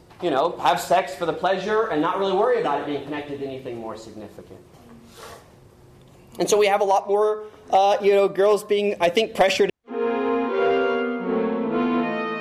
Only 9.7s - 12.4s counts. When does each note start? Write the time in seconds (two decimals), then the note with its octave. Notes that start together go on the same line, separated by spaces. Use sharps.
9.90 A#3 C4 F4 G#4 A#4
10.51 C4 G4 A#4 B4 C#5 F5
10.90 B3
11.24 F#3 A3 A#3 C4
11.68 E3 B3 F4 A4 B4
12.02 A3 D#5